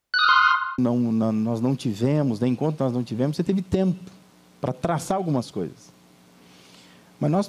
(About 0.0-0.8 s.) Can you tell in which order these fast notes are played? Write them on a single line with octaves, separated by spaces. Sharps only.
F#6 D#6 F6 C6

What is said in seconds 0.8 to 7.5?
não, não, nós não tivemos, né? enquanto nós não tivemos, você teve tempo para traçar algumas coisas. Mas nós